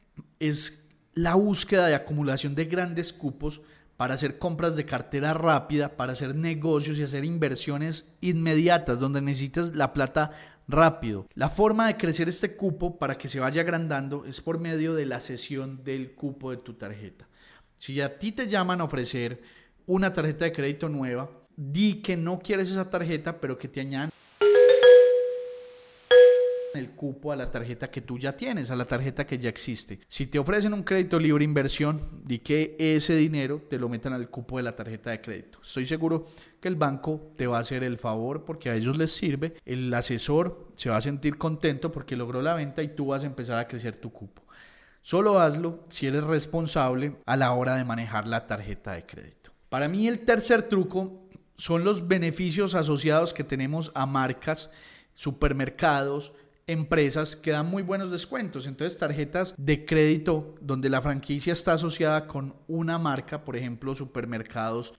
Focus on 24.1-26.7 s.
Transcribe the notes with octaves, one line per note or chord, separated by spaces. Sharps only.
G#4
B4
C5
B4
B4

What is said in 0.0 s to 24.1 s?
es la búsqueda de acumulación de grandes cupos para hacer compras de cartera rápida, para hacer negocios y hacer inversiones inmediatas donde necesitas la plata rápido. La forma de crecer este cupo para que se vaya agrandando es por medio de la cesión del cupo de tu tarjeta. Si a ti te llaman a ofrecer una tarjeta de crédito nueva, di que no quieres esa tarjeta, pero que te añadan